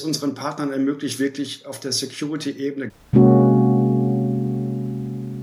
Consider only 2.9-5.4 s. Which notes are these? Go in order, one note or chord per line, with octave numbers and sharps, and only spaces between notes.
C3 G#3 A#3 C#4 F#4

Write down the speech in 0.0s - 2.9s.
unseren Partnern ermöglicht, wirklich auf der Security-Ebene